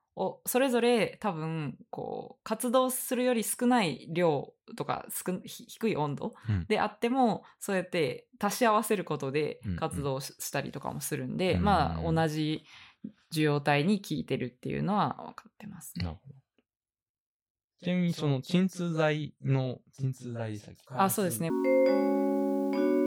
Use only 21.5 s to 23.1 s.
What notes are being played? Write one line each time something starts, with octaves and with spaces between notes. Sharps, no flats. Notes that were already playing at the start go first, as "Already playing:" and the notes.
Already playing: A#3 C#4 F#4
C5
G#3 C#4 F#4 C#5
B3 D4 F#4 C#5